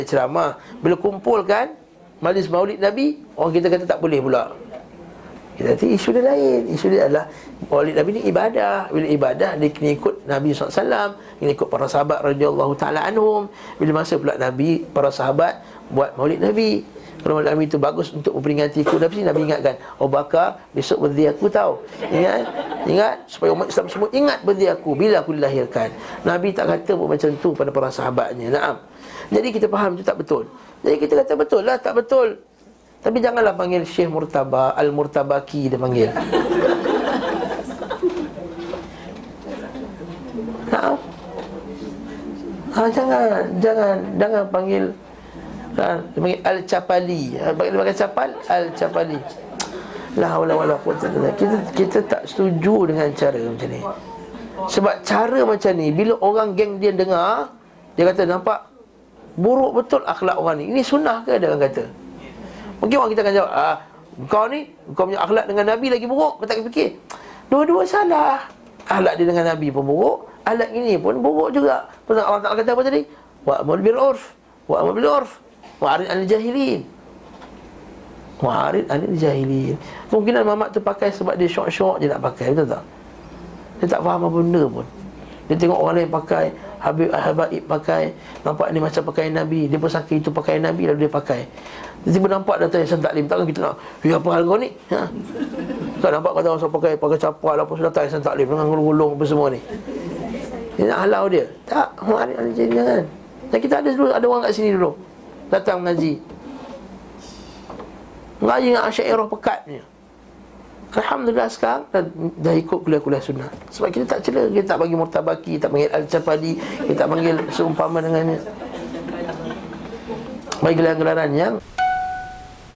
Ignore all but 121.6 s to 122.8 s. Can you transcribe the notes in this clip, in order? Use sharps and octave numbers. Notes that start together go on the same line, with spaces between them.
F#5 F#6